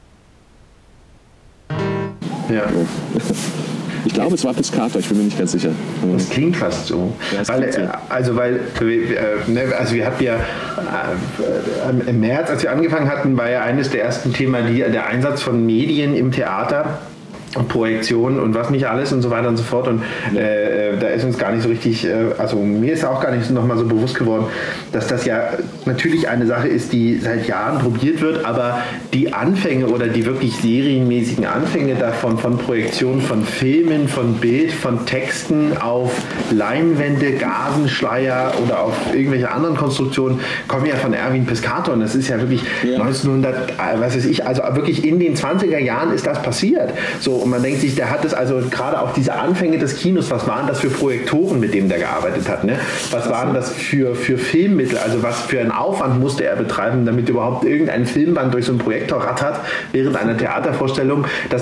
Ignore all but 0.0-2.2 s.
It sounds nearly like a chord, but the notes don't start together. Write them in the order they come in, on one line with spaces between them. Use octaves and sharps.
D#3 A2 G3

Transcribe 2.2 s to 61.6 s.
Ja. So. Ich glaube, es war Piscator, ich bin mir nicht ganz sicher. Das klingt fast so. Ja, weil, so. Also, weil, äh, ne, also wir hatten ja äh, im März, als wir angefangen hatten, war ja eines der ersten Themen die, der Einsatz von Medien im Theater. Projektion und was nicht alles und so weiter und so fort. Und äh, äh, da ist uns gar nicht so richtig, äh, also mir ist auch gar nicht nochmal so bewusst geworden, dass das ja natürlich eine Sache ist, die seit Jahren probiert wird, aber die Anfänge oder die wirklich serienmäßigen Anfänge davon, von Projektion von Filmen, von Bild, von Texten auf Leinwände, Gasenschleier oder auf irgendwelche anderen Konstruktionen, kommen ja von Erwin Piscator und das ist ja wirklich ja. 1900, äh, was weiß ich, also wirklich in den 20er Jahren ist das passiert. So, und man denkt sich, der hat es also gerade auch diese Anfänge des Kinos, was waren das für Projektoren, mit denen der gearbeitet hat? Ne? Was waren das für, für Filmmittel? Also was für einen Aufwand musste er betreiben, damit überhaupt irgendein Filmband durch so ein Projektor rattert während einer Theatervorstellung, dass